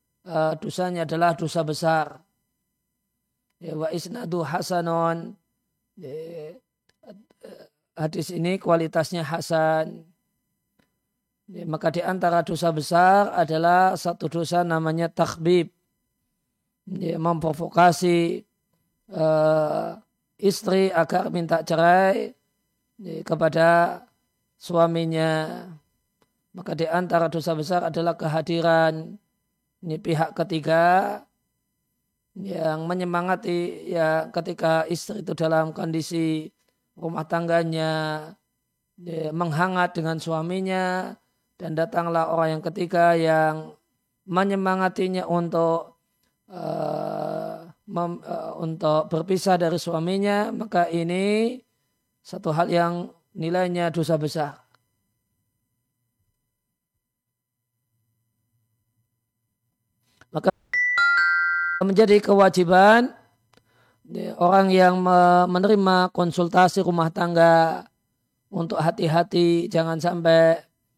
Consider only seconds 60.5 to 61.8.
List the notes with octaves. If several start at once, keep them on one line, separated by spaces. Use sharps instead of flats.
B6
F6
G6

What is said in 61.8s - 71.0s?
menjadi kewajiban orang yang menerima konsultasi rumah tangga untuk hati-hati jangan sampai